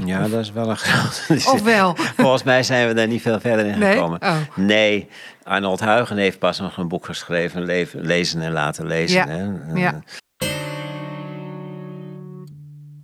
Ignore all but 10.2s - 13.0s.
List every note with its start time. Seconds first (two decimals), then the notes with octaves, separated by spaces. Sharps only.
10.42 D3 F#3 D4 D#4 C5